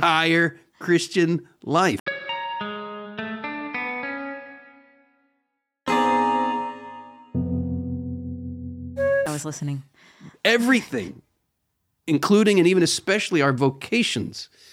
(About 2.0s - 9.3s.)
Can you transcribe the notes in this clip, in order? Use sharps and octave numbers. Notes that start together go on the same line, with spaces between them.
C#5
A#5
G#3
A3
D4
B3
C#4
G#2 B3 C4 G#4 D5 A#5
F2 C3 B3
C#5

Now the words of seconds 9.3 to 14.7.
I was listening. Everything, including and even especially our vocations.